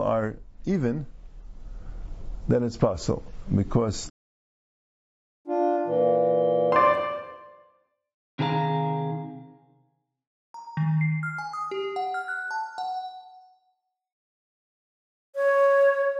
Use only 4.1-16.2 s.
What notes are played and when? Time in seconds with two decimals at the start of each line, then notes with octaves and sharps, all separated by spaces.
5.48 D4 F4
5.86 A#2 E3
6.72 C5 D5 C6
8.39 C3 D#3 G#4 A#4 F5 A#5
10.54 A#5
10.77 D#3
11.01 C7
11.23 F6
11.38 G#5
11.53 D#6
11.71 G4
11.96 F#5
12.14 F6
12.28 F#6
12.51 A5
12.78 F#5
15.36 C#5